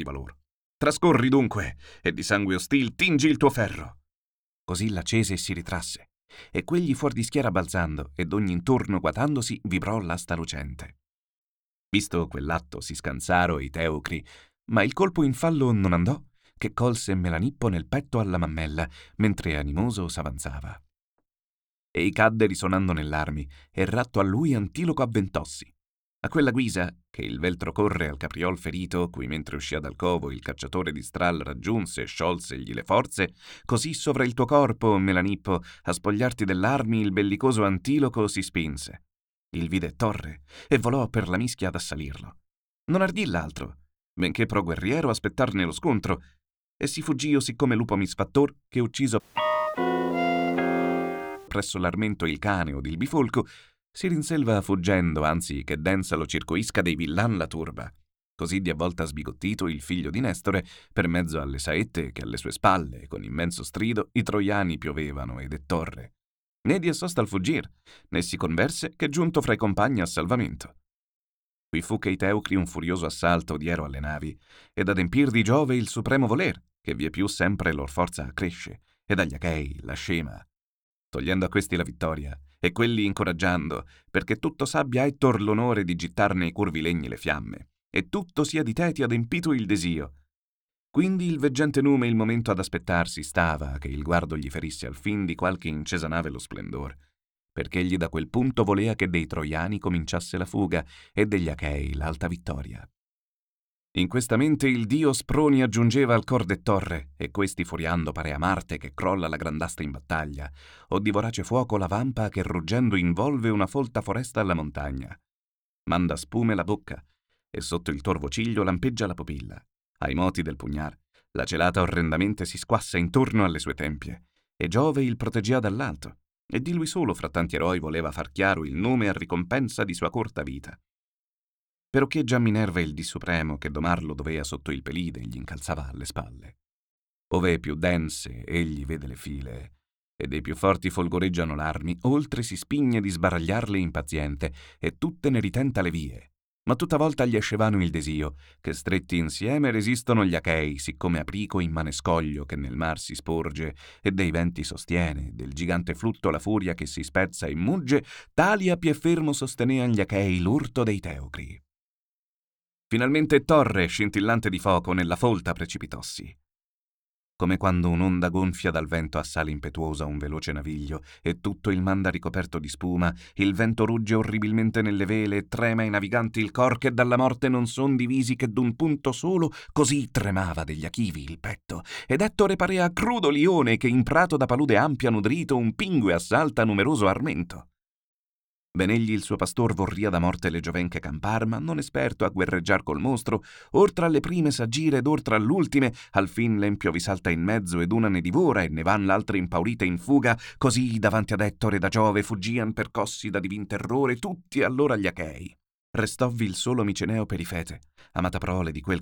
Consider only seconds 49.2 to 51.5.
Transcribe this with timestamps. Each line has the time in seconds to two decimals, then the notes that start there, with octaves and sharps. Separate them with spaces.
49.37 D#5 A#5 B5 C#6
49.78 F2 F#4 B4
50.14 F5
50.58 D#4 G4 C#5 F5